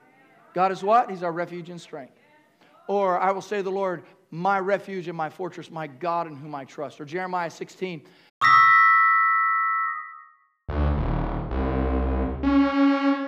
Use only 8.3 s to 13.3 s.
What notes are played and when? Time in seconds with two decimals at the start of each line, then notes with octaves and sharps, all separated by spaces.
8.41 C#6 D#6 E6 A#6 B6
10.69 D2
10.97 D#1
11.50 C2
12.43 C#4